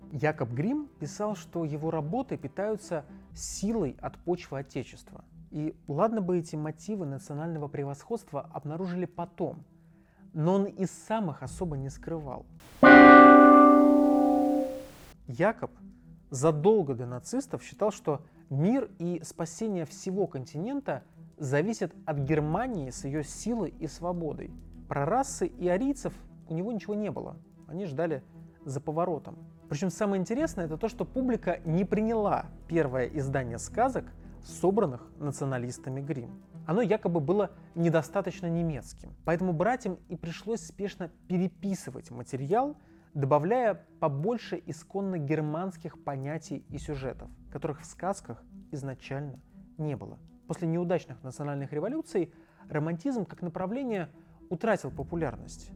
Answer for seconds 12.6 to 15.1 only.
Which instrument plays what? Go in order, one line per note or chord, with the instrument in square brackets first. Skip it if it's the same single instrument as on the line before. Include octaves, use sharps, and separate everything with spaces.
[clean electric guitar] C4 D4 F#4 G4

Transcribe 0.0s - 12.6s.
Якоб Грим писал, что его работы питаются силой от почвы Отечества. И ладно бы эти мотивы национального превосходства обнаружили потом, но он и сам их особо не скрывал.